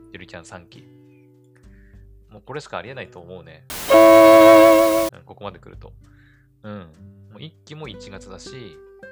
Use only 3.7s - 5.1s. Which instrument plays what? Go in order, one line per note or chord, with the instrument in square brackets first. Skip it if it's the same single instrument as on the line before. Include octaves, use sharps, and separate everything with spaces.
[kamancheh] E4 C#5